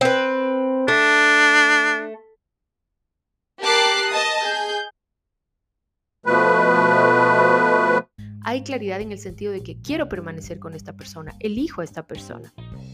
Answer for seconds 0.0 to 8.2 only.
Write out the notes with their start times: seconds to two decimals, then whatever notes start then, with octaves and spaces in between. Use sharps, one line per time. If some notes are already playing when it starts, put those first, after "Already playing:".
0.01 C4 B4
0.88 A3 D4
3.62 G4 A#4 A5 D6 F#6 C7
4.11 D#5 A5 D#6
4.46 G#4 G6
6.26 B2 F3 A3 B4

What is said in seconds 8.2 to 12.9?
hay claridad en el sentido de que quiero permanecer con esta persona, elijo a esta persona.